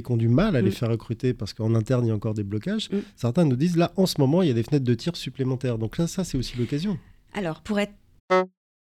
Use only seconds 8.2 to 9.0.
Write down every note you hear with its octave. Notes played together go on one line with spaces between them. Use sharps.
F#3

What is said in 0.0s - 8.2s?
qui ont du mal à les mm. faire recruter parce qu'en interne, il y a encore des blocages, certains nous disent là, en ce moment, il y a des fenêtres de tir supplémentaires. Donc là, ça, c'est aussi l'occasion. Alors, pour être